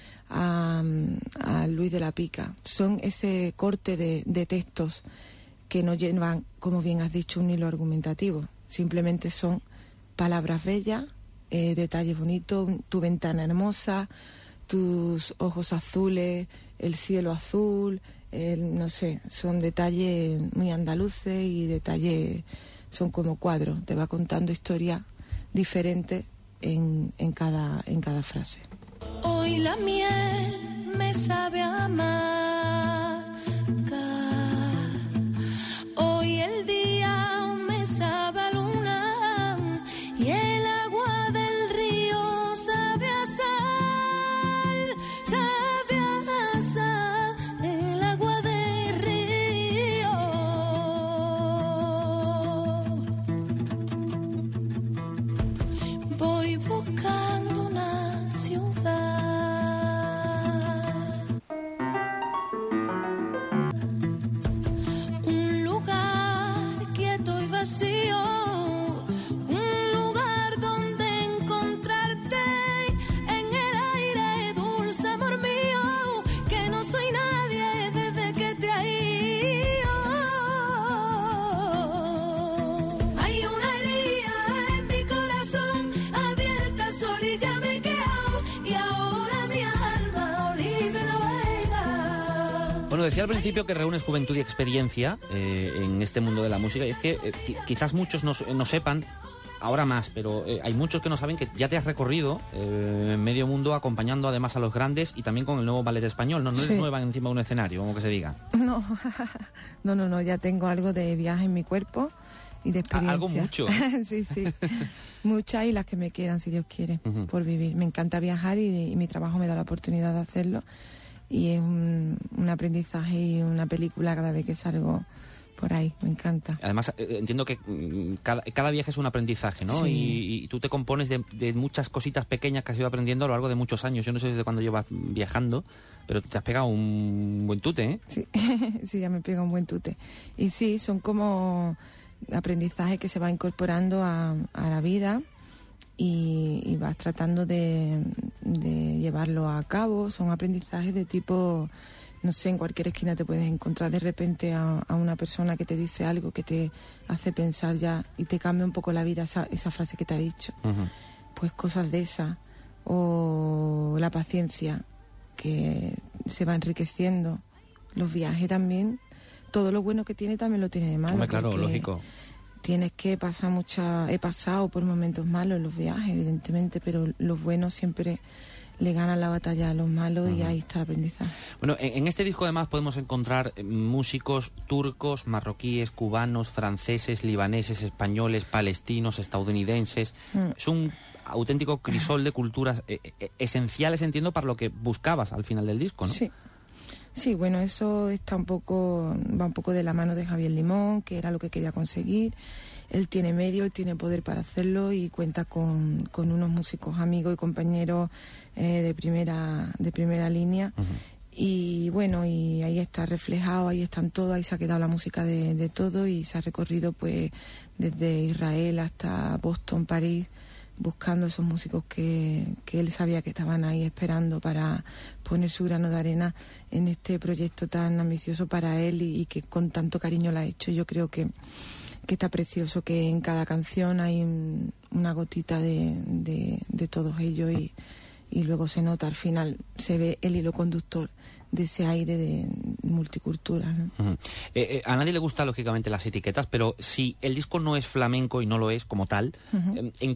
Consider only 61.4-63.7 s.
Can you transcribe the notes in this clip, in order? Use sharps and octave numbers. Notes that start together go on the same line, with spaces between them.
D#4
C3
G4
A#5
C#6
A3
A2
F#3
F#4
A2
C5
D2